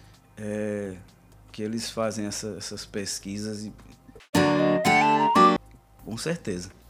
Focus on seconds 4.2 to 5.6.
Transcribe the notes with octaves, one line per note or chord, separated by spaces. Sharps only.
D2 D3 F#3 A#3 D4 D5
D#5
D3 A3 D4 G4 F#5
A5
A#5
F#3 A#3 D4 G4 D6